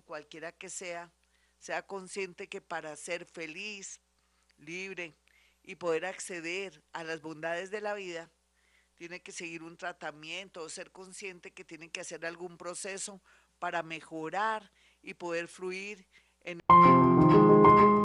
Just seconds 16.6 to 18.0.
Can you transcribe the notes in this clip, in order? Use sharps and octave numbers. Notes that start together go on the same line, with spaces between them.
F3 C6
C3
F3
D#3
G#3
G#3
G#3 C6
G#3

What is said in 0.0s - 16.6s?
cualquiera que sea, sea consciente que para ser feliz, libre y poder acceder a las bondades de la vida, tiene que seguir un tratamiento o ser consciente que tiene que hacer algún proceso para mejorar y poder fluir en